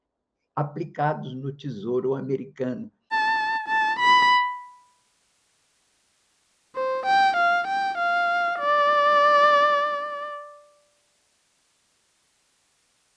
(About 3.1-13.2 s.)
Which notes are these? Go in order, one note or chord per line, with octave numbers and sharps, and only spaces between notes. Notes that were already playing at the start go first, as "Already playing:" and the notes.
Already playing: A5
A5
B5
C5
G5
F5
G5
F5
D5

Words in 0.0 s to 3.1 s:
aplicados no Tesouro Americano.